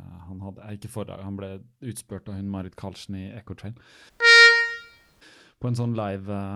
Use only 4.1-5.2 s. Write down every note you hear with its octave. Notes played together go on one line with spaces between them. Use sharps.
A#4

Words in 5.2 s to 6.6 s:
på en sånn live